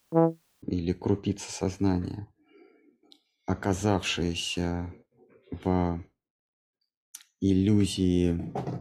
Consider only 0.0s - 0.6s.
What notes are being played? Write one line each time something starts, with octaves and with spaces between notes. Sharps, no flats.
E3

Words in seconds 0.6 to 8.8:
или крупица сознания, оказавшееся в иллюзии